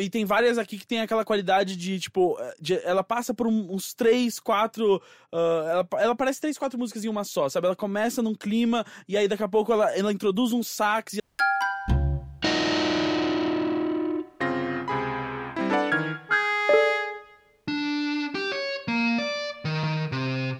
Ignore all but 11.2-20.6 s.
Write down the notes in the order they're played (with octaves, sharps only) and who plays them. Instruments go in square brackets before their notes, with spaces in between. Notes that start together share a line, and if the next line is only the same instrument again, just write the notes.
[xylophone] G5 F6 G#6
B5 G6
[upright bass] C#2 C#3
[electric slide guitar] D#4 F4 F#4 D#5
[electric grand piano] G1 C#3 C4 F4 A#6
C#2 C3 G#4 B5
G3 C4 E4
D4 A4 B4 D5 F#5
D#3 E3 F6 G#6
[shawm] G#4 [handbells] F6 G6 G#6
[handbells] A4 D5
[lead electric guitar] D4
G4
C#5
A#3
D5
D#3
D#3
C3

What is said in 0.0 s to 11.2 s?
E tem várias aqui que tem aquela qualidade de, tipo, de- ela passa por um- uns três, quatro. ah, ela, ela parece três, quatro músicas em uma só, sabe? Ela começa num clima, e aí daqui a pouco ela, ela introduz um sax, e